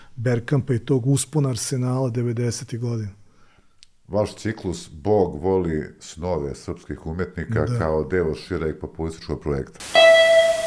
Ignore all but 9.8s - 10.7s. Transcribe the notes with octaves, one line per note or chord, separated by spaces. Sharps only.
E5